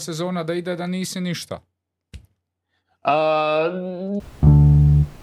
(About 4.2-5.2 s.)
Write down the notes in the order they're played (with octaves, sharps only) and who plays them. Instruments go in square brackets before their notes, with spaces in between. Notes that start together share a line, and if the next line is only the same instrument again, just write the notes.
[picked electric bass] D2 D3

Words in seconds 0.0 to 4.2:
sezona da ide da nisi ništa. A,